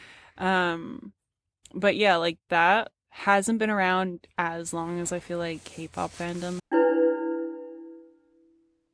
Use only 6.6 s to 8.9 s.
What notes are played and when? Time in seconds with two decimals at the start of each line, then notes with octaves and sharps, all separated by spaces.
6.72 D4 E4 B4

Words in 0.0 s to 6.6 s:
yeah. Um, but yeah, like that hasn't been around as long as I feel like K-pop fandom